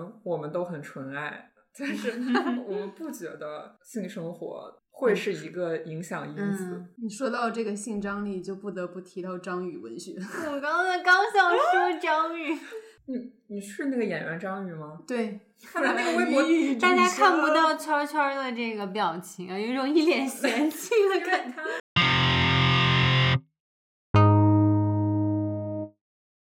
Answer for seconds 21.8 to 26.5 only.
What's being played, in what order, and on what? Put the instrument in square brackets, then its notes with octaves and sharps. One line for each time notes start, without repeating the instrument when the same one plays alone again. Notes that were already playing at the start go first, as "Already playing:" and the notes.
[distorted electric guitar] C3 F3
[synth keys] G#2 D#4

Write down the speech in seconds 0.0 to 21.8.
我们都很纯爱，但是我们不觉得性生活会是一个影响因子。嗯你说到这个性张力，就不得不提到张宇文学。我刚才刚想说张宇，你你是那个演员张宇吗？对，他的那个微博大家看不到圈圈的这个表情啊，有一种一脸嫌弃的感觉，